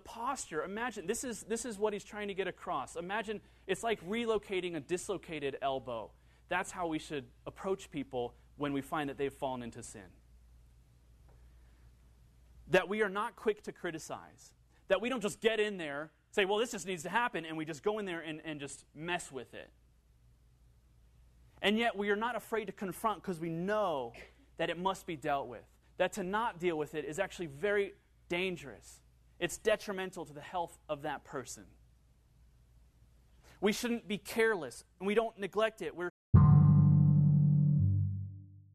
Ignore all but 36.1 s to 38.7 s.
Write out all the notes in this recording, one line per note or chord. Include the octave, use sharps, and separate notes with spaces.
G2 D3 F3 F#3